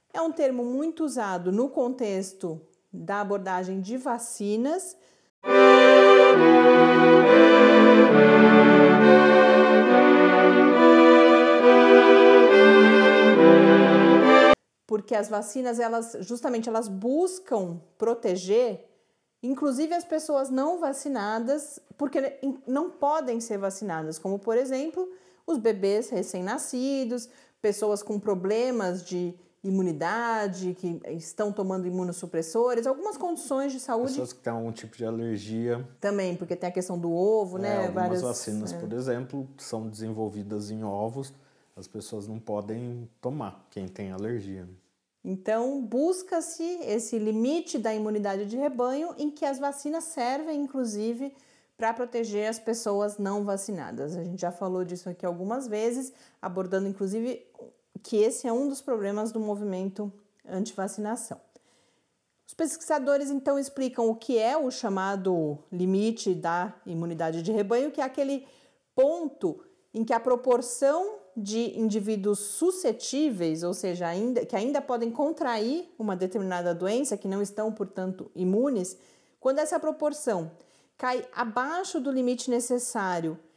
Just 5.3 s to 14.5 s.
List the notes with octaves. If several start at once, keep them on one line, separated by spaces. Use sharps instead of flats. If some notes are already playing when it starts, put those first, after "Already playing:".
C4 G4 B4 D5
E3 B3 F#4 B4
A3 C4 E4 B4 D5
D3 F#3 A3 D4 A4
A3 D4 F#4 C5
F#3 B3 D4 F#4
B3 E4 B4 D5
B3 E4 G4 B4
A3 D4 G4 C5
E3 G3 C4 E4 B4
C4 E4 A4 D5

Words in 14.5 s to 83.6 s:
porque as vacinas elas justamente elas buscam proteger inclusive as pessoas não vacinadas, porque não podem ser vacinadas, como por exemplo, os bebês recém-nascidos, pessoas com problemas de imunidade, que estão tomando imunossupressores, algumas condições de saúde. Pessoas que têm algum tipo de alergia. Também, porque tem a questão do ovo, é, né? Algumas Várias, vacinas, é. por exemplo, são desenvolvidas em ovos, as pessoas não podem tomar, quem tem alergia. Então, busca-se esse limite da imunidade de rebanho em que as vacinas servem, inclusive, para proteger as pessoas não vacinadas. A gente já falou disso aqui algumas vezes, abordando inclusive que esse é um dos problemas do movimento anti-vacinação. Os pesquisadores então explicam o que é o chamado limite da imunidade de rebanho, que é aquele ponto em que a proporção de indivíduos suscetíveis, ou seja, ainda, que ainda podem contrair uma determinada doença, que não estão, portanto, imunes, quando essa proporção cai abaixo do limite necessário